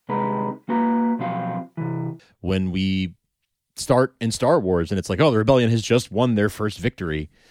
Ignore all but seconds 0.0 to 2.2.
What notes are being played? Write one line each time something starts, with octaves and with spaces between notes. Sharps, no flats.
C2 C3 G#3 D#4 B4 A#5
A#3 F#4 B4 A#5
B2 F3 F#3 C4 F5
C3 E3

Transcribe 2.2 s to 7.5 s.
when we start in Star Wars, and it's like, oh, the rebellion has just won their first victory